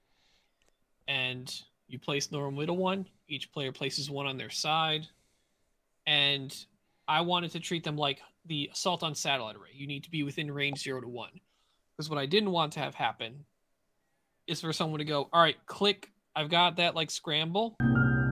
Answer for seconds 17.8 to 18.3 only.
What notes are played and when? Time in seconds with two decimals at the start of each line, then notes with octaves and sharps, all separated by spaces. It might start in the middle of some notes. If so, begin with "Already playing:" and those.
Already playing: C2 A#2 D#6 G6
17.95 C2 F6